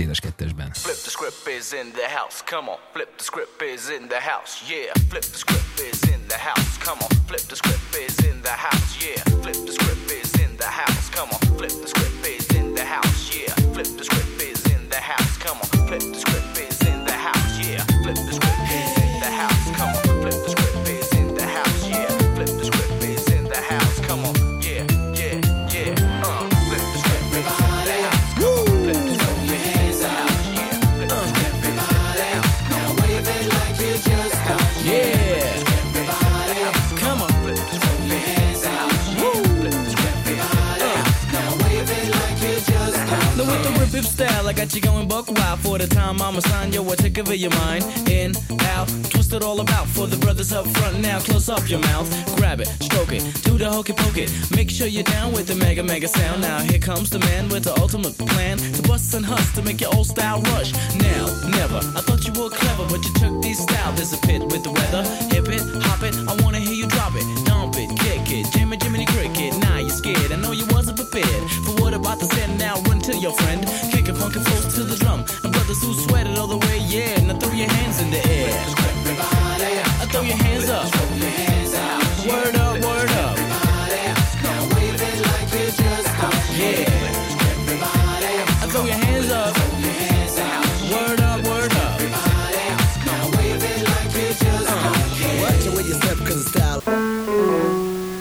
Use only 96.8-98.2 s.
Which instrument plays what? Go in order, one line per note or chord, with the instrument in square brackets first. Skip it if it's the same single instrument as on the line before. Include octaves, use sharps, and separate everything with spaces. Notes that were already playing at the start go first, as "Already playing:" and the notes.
[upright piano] A3
G#3
F#3
E3
F#3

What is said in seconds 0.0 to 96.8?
édes kettesben. Flip the script is in the house, come on. Flip the script is in the house, yeah. Flip the script is in the house, come on. Flip the script is in the house, yeah. Flip the script is in the house, come on. Flip the script is in the house, yeah. Flip the script is in the house, come on. Flip the script The rip style, I got you going buck wild for the time I'ma sign yo, what take over your mind In, out, twist it all about for the brothers up front now. Close up your mouth, grab it, stroke it, do the hokey poke it. Make sure you're down with the mega mega sound. Now here comes the man with the ultimate plan to bust and hust to make your old style rush. Now, never. I thought you were clever, but you took these style. There's a pit with the weather. Hip it, hop it. I wanna hear you drop it, dump it, kick it, Jimmy Jimmy Cricket. Now you're scared. I know you wasn't prepared for what about to say. Now run to your friend, kick it funky flows to the drum. And brothers who sweat it all the way, yeah. Now throw your hands in the air. I throw your hands up. Word up, word up. Everybody, now waving like it's just Yeah. I throw your hands up.